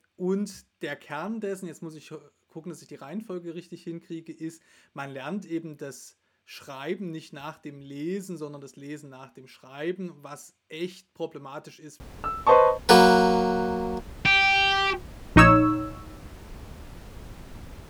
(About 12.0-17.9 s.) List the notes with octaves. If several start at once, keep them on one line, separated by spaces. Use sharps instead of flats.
E6
B4 C5 D#5 A5 C#6
F#3 A#3 B4
G4
A#1 D#4 C#5 E6